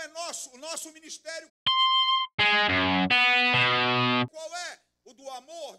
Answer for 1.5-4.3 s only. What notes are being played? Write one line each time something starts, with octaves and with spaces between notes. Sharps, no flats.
C6
G#3
F#2
B3
B2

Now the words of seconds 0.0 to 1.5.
é nosso. O nosso ministério